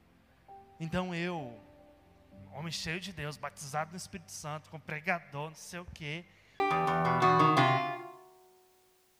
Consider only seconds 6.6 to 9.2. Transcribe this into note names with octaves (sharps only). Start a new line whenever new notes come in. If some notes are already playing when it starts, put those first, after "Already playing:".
Already playing: G4
E2
E2
B2
E2 F#4
D#3
C3 F4